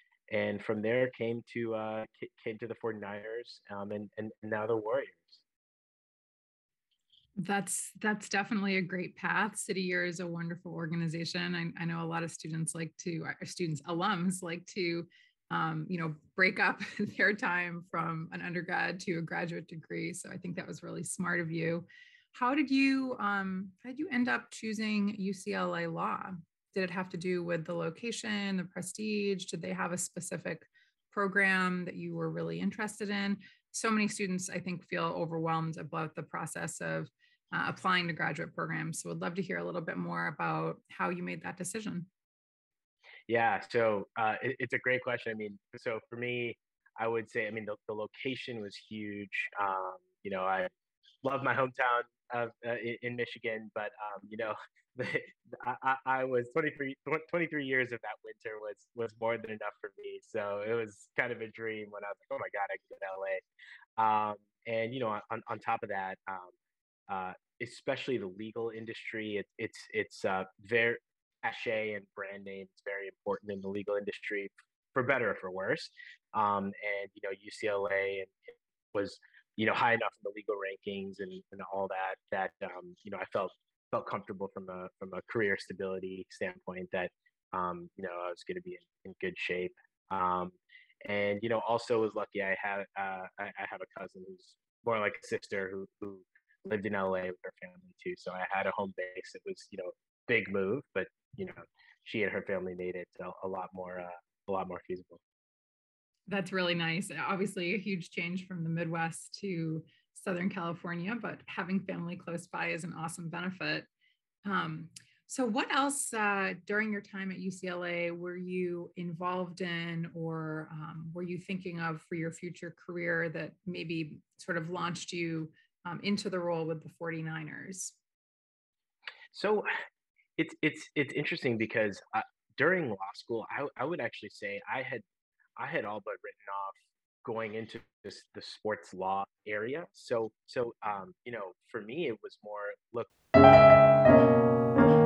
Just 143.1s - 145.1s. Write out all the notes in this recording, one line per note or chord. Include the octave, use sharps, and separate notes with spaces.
C#3 G#3 C#4 E5
G5
E5
E5
B2 A#3 C#4 D#5
D#3 A#3 C#4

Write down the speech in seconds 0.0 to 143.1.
and from there came to uh, came to the 49ers um, and, and now the Warriors. That's that's definitely a great path. City Year is a wonderful organization. I, I know a lot of students like to, students alums like to um, you know, break up their time from an undergrad to a graduate degree. So I think that was really smart of you. How did you um, how did you end up choosing UCLA Law? Did it have to do with the location, the prestige? Did they have a specific program that you were really interested in? So many students, I think, feel overwhelmed about the process of uh, applying to graduate programs. So, I'd love to hear a little bit more about how you made that decision. Yeah, so uh, it, it's a great question. I mean, so for me, I would say, I mean, the, the location was huge. Um, you know, I love my hometown of uh, in Michigan, but um, you know, the, I, I, was 23, 23 years of that winter was was more than enough for me. So it was kind of a dream when I was like, oh my god, I can go to LA. Um, and you know, on, on top of that, um, uh, especially the legal industry, it, it's it's uh, very cachet and brand name is very important in the legal industry, for better or for worse. Um, and you know, UCLA was you know high enough in the legal rankings and, and all that that um, you know I felt felt comfortable from a from a career stability standpoint that um, you know I was going to be in, in, good shape. Um, and you know, also was lucky I had uh, I, I have a cousin who's more like a sister who who lived in LA with her family too. So I had a home base. It was you know big move, but you know, she and her family made it a, a lot more, uh, a lot more feasible. That's really nice. Obviously, a huge change from the Midwest to Southern California, but having family close by is an awesome benefit. Um, so, what else uh, during your time at UCLA were you involved in, or um, were you thinking of for your future career that maybe sort of launched you um, into the role with the 49ers? So it's it's it's interesting because uh, during law school, I, I would actually say I had I had all but written off going into this the sports law area. So so um, you know, for me, it was more look.